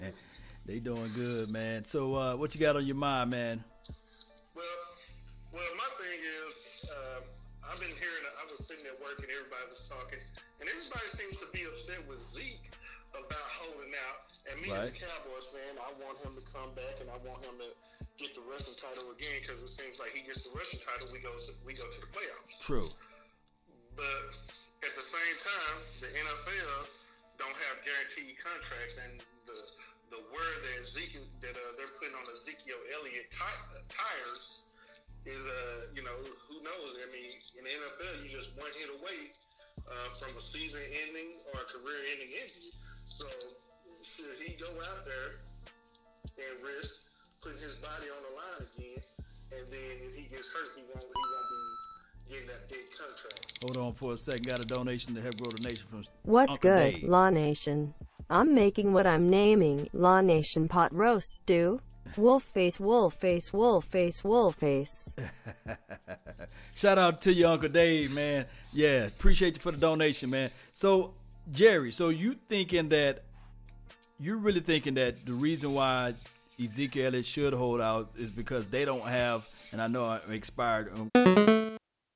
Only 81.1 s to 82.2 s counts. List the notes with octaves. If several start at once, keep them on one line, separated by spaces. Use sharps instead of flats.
B3
F#3
G#3
A3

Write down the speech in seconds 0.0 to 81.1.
Man. they doing good, man. So, uh, what you got on your mind, man? I've been hearing. I was sitting at work and everybody was talking, and everybody seems to be upset with Zeke about holding out. And me right. as a Cowboys fan, I want him to come back and I want him to get the rushing title again because it seems like he gets the rushing title, we go to, we go to the playoffs. True. But at the same time, the NFL don't have guaranteed contracts, and the the word that Zeke that uh, they're putting on Ezekiel Elliott tires is uh you know who knows? I mean, in the NFL, you just one hit away uh, from a season-ending or a career-ending injury. So should he go out there and risk putting his body on the line again, and then if he gets hurt, he won't he won't be getting that big contract. Hold on for a second. Got a donation to help grow the nation from What's Uncle good, Dave. Law Nation? I'm making what I'm naming Law Nation pot roast stew. Wolf face, wolf face, wolf face, wolf face. Shout out to your Uncle Dave, man. Yeah, appreciate you for the donation, man. So, Jerry, so you thinking that you're really thinking that the reason why Ezekiel should hold out is because they don't have, and I know I'm expired, I'm